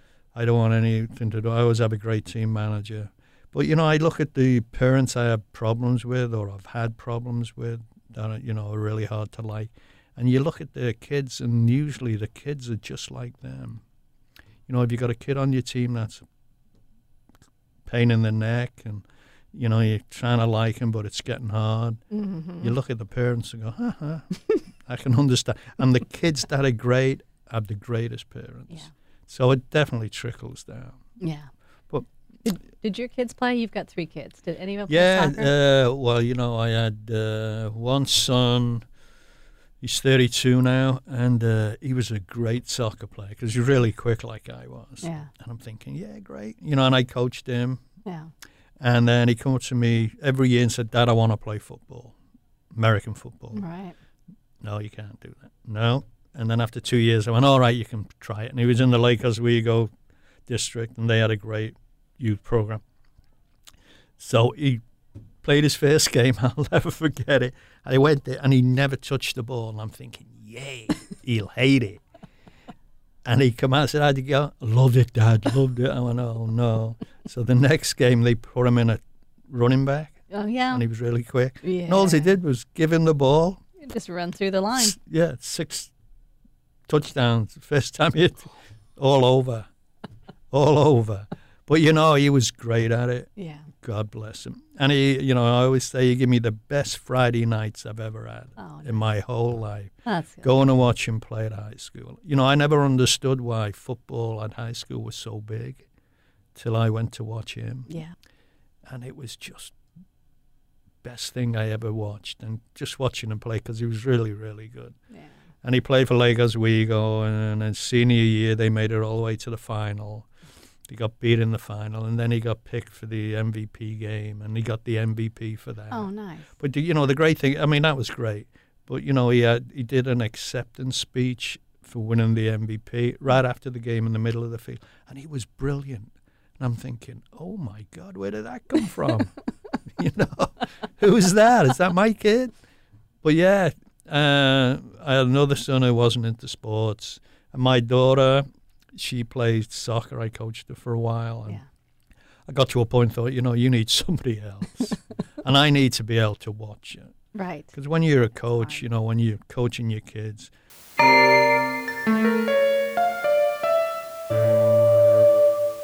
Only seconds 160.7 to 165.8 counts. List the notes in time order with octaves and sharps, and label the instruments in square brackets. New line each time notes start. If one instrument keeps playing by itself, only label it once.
[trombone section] C3 [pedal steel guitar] A#4 D5 [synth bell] A#5 [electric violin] C7
[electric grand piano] A6
A3
A#4
C#5
F5
D5
E5
[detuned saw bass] A2 [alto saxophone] D5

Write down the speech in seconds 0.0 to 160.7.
I don't want anything to do. I always have a great team manager. But you know, I look at the parents I have problems with, or I've had problems with, that are, you know are really hard to like. And you look at their kids, and usually the kids are just like them. You know, if you got a kid on your team that's pain in the neck, and you know you're trying to like him, but it's getting hard. Mm-hmm. You look at the parents and go, ha ha, I can understand. And the kids that are great have the greatest parents. Yeah. So it definitely trickles down. Yeah. But- did, did your kids play? You've got three kids. Did any of them play Yeah, soccer? uh, well, you know, I had uh, one son. He's 32 now, and uh, he was a great soccer player because he's really quick, like I was. yeah. And I'm thinking, yeah, great, you know. And I coached him, Yeah. and then he came up to me every year and said, "Dad, I want to play football, American football." Right. No, you can't do that. No. And then after two years, I went, all right, you can try it. And he was in the Lake Oswego district, and they had a great youth program. So he played his first game. I'll never forget it. And he went there, and he never touched the ball. And I'm thinking, yay, he'll hate it. And he come out and said, how'd you go? Loved it, Dad, loved it. I went, oh, no. So the next game, they put him in a running back, Oh yeah. and he was really quick. yeah. And all he did was give him the ball, just run through the line. S- Yeah, six touchdowns. First time he all over, all over. But you know, he was great at it. Yeah. God bless him. And he, you know, I always say he gave me the best Friday nights I've ever had Oh, in my whole life. that's good. Going to watch him play at high school. You know, I never understood why football at high school was so big till I went to watch him, Yeah. and it was just best thing I ever watched. And just watching him play because he was really, really good. Yeah. And he played for Lake Oswego, and in senior year they made it all the way to the final. He got beat in the final, and then he got picked for the MVP game, and he got the MVP for that. Oh, nice. But you know the great thing, I mean that was great. But you know he had he did an acceptance speech for winning the MVP right after the game in the middle of the field, and he was brilliant. And I'm thinking, oh my God, where did that come from? you know, who's that? Is that my kid? But yeah, uh, I had another son who wasn't into sports, and my daughter, she played soccer. I coached her for a while, and Yeah. I got to a point thought, you know, you need somebody else, and I need to be able to watch it. Right. Because when you're a coach, you know, when you're coaching your kids,